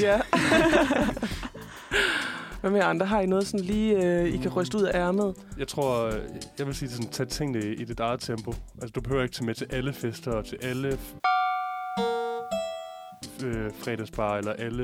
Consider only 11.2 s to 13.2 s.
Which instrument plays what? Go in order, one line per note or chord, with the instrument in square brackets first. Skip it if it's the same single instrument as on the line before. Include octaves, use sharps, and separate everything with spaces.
[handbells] F#5 D6 F6
[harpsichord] A#3
E5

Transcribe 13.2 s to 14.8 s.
øh, fredagsbar eller alle...